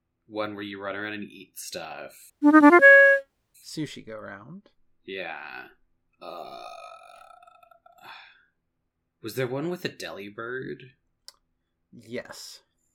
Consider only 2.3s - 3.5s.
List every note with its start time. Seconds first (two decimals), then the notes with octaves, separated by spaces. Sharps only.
2.43 D4
2.52 D#4
2.62 D4
2.71 F4
2.81 C#5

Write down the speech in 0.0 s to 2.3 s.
one where you run around and eat stuff.